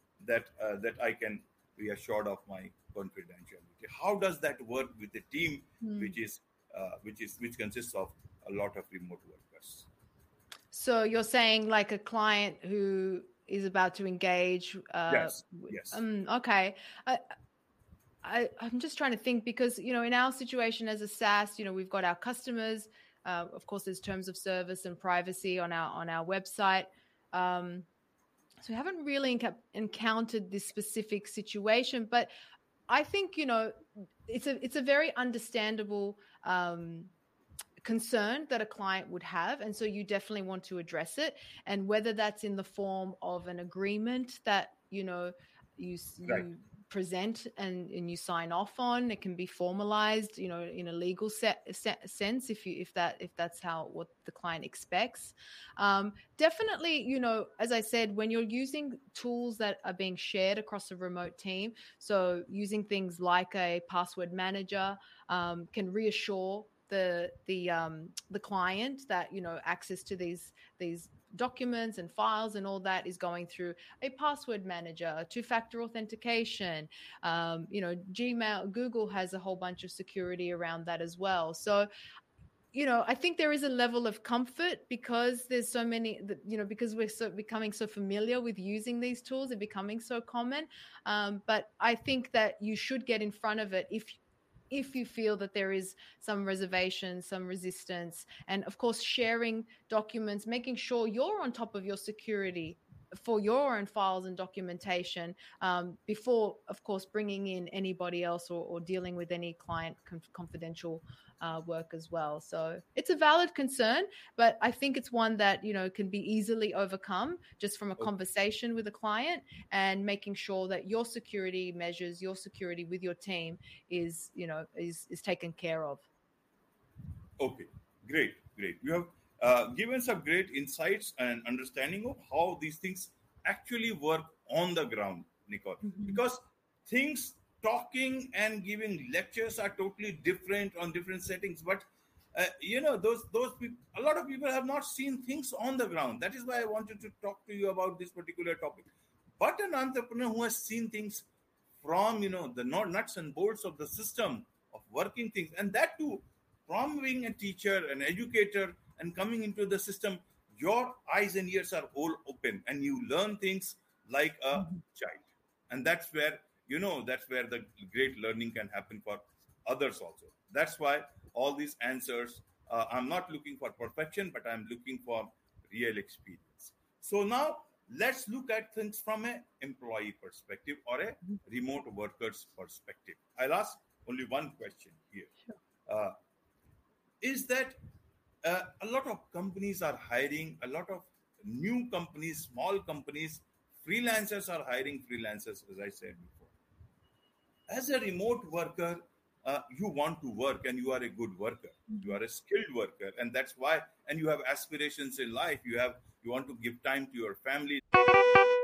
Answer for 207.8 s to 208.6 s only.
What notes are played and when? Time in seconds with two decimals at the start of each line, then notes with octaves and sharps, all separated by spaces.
207.94 F#4 B4
208.08 F#4
208.14 G4
208.35 G4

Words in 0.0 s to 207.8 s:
that uh, that I can reassured of my confidentiality. How does that work with a team mm. which is uh, which is which consists of a lot of remote workers? So you're saying like a client who is about to engage. Uh, yes. Yes. Um, okay. I, I, I'm just trying to think because you know in our situation as a SaaS, you know we've got our customers. Uh, of course, there's terms of service and privacy on our on our website. Um, so we haven't really enc- encountered this specific situation, but I think you know it's a it's a very understandable um, concern that a client would have, and so you definitely want to address it. And whether that's in the form of an agreement that you know you, right. you present and, and you sign off on it can be formalized you know in a legal set, set, sense if you if that if that's how what the client expects. Um, definitely you know as i said when you're using tools that are being shared across a remote team so using things like a password manager um, can reassure the the um, the client that you know access to these these documents and files and all that is going through a password manager, two factor authentication. Um, you know, Gmail, Google has a whole bunch of security around that as well. So, you know, I think there is a level of comfort because there's so many, you know, because we're so becoming so familiar with using these tools and becoming so common. Um, but I think that you should get in front of it if if you feel that there is some reservation, some resistance, and of course, sharing documents, making sure you're on top of your security for your own files and documentation um, before, of course, bringing in anybody else or, or dealing with any client confidential uh, work as well. So it's a valid concern, but I think it's one that you know can be easily overcome just from a conversation with a client and making sure that your security measures, your security with your team is you know is is taken care of. Okay, great, great. You have uh, given some great insights and understanding of how these things actually work on the ground, Nicole. Mm-hmm. Because things talking and giving lectures are totally different on different settings. But uh, you know, those those people, a lot of people have not seen things on the ground. That is why I wanted to talk to you about this particular topic. But an entrepreneur who has seen things from you know the nuts and bolts of the system of working things, and that too from being a teacher, an educator, and coming into the system, your eyes and ears are all open and you learn things like a mm-hmm. child. And that's where, you know, that's where the great learning can happen for others also. That's why all these answers, uh, I'm not looking for perfection, but I'm looking for real experience. So now let's look at things from an employee perspective or a mm-hmm. remote worker's perspective. I'll ask only one question here. Sure. Uh, is that uh, a lot of companies are hiring, a lot of new companies, small companies, freelancers are hiring freelancers, as I said before. As a remote worker, uh, you want to work and you are a good worker. You are a skilled worker, and that's why. And you have aspirations in life. You have you want to give time to your family.